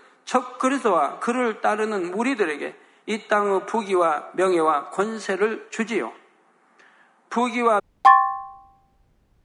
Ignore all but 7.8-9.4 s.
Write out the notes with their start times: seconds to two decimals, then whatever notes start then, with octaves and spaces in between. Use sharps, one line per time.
8.05 G5 C6 C#6 A6